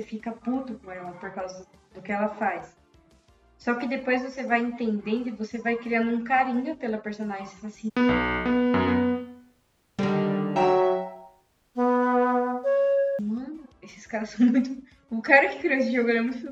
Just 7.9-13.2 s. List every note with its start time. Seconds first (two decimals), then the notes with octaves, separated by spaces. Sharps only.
7.96 B3
8.09 B1
8.46 B3
8.74 F#2
8.88 B3
9.99 D3 D#3 G3
10.56 F#3 E5 G5 A#5 E7
11.76 B3
12.64 C#5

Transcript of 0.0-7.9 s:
fica puto com ela por causa do que ela faz. Só que depois você vai entendendo e você vai criando um carinho pela personagem. Você fala assim,